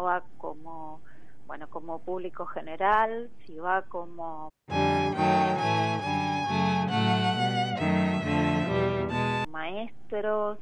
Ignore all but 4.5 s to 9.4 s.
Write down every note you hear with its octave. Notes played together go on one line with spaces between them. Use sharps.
F2 D3 G3 G#5
F#2 D#3 F#3 A3 G5
A2 E3 A3 G#5
F#2 D3 G3 G#5
F#2 C#3 F#3 A3
A2 F#3 A3 F#5
B2 G3
F#2 D#3 F#3 A3 E5
F2 D3 F3 A3
E2 B2 G3
B2 G#3 A5